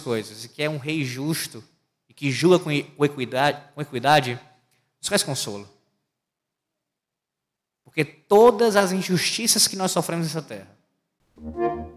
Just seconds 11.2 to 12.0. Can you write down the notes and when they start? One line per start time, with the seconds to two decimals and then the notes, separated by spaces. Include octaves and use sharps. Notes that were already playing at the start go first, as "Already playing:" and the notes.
11.39 D#2
11.56 D#3 A#3 F4
11.72 D#2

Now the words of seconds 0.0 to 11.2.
coisas e que é um rei justo e que julga com equidade, com equidade nos traz consolo. Porque todas as injustiças que nós sofremos nessa terra